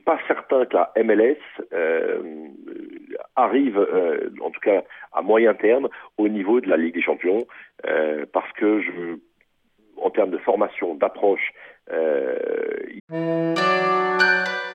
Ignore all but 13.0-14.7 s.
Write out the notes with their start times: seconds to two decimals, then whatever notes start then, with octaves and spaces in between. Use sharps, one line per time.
13.11 E3
13.56 F#3 D4 D5
14.19 D5 F#6 G6
14.46 B4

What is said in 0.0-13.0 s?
pas certain que la MLS arrive, en tout cas à moyen terme, au niveau de la Ligue des Champions, parce que je, en termes de formation, d'approche, il